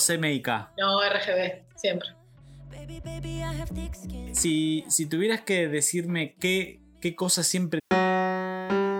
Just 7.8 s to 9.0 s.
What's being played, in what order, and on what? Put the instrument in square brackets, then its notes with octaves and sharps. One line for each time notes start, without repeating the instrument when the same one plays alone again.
[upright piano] F#3
G3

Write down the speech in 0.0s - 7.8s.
CMYK? No, RGB, siempre. Si, si tuvieras que decirme qué, qué cosa siempre